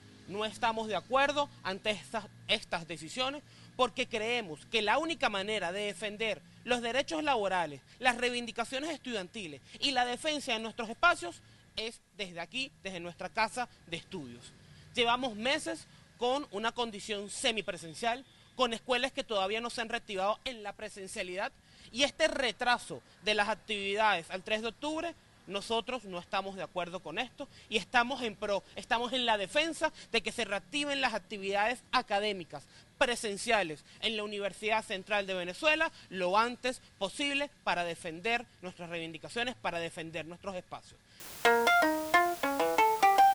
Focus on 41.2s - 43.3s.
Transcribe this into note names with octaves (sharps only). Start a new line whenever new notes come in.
A#3
F5
D#4
F4
C#4
E3
A4
G4
G5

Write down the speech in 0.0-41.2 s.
No estamos de acuerdo ante estas, estas decisiones porque creemos que la única manera de defender los derechos laborales, las reivindicaciones estudiantiles y la defensa de nuestros espacios es desde aquí, desde nuestra casa de estudios. Llevamos meses con una condición semipresencial, con escuelas que todavía no se han reactivado en la presencialidad y este retraso de las actividades al 3 de octubre nosotros no estamos de acuerdo con esto y estamos en pro, estamos en la defensa de que se reactiven las actividades académicas presenciales en la Universidad Central de Venezuela lo antes posible para defender nuestras reivindicaciones, para defender nuestros espacios.